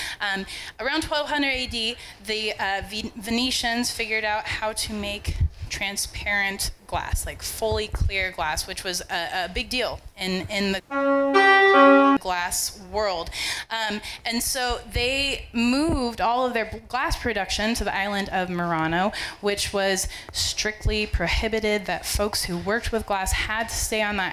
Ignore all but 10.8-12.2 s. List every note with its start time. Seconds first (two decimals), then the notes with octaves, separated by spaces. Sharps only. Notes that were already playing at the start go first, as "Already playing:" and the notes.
10.92 C#4
11.34 G4
11.74 C#4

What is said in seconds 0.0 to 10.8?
um, around 1200 AD, the uh, Ve- Venetians figured out how to make transparent glass, like fully clear glass, which was a, a big deal in, in the